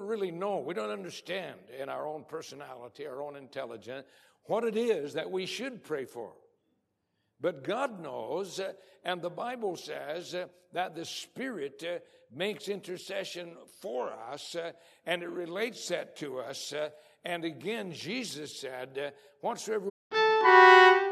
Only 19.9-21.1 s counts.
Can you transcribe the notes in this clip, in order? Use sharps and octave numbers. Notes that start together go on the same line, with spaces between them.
A4 A5
F#4 G4 B5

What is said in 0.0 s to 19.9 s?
really know, we don't understand in our own personality, our own intelligence, what it is that we should pray for. But God knows, uh, and the Bible says uh, that the Spirit uh, makes intercession for us, and it relates that to us. And again, Jesus said, Whatsoever